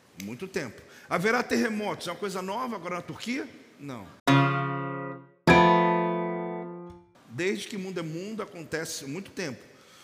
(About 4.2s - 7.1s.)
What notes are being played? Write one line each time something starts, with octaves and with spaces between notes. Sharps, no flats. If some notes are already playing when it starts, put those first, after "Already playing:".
C#3 F3
F3 A3 B3 G#6 D7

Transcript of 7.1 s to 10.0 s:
Desde que mundo é mundo acontece muito tempo.